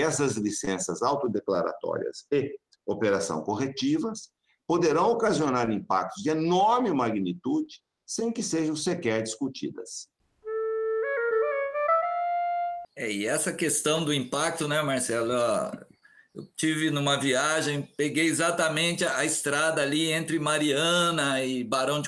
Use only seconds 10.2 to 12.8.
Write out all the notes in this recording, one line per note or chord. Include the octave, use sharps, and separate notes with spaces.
A4
C#5
A#4
A4
D5
C#5
D5
E5
F5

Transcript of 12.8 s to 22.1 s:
É, e essa questão do impacto, né, Marcelo? Eu tive numa viagem, peguei exatamente a, a estrada ali entre Mariana e Barão de